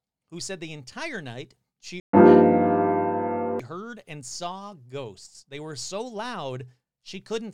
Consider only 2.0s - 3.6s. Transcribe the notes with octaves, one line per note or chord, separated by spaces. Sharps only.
G2 F3 A#3 D#4 G4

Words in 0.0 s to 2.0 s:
who said the entire night she